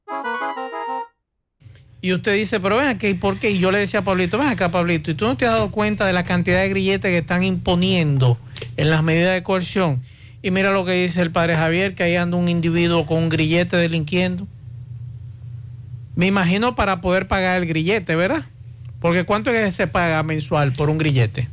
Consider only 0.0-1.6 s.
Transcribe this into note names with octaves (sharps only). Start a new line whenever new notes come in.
C#4 E4 G#4
A#3 B4 B5
C#6
C#4 E4 G#4 C6
B5
C4 A#4 A#5
E4 G#4
C4